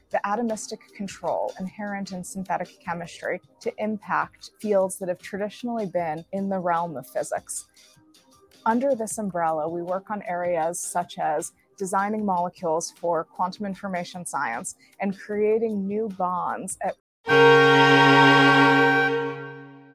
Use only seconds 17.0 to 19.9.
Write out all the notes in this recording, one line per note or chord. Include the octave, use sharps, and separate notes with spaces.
C#3 C#4 A#4 G5